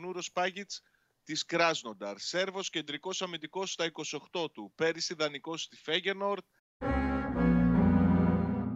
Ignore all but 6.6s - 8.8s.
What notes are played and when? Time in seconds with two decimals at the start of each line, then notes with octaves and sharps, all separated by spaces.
6.81 C#2 C4 C#4
7.31 A#1 F3 B3 C#4
7.72 F2 A#2 G3 G#3 B3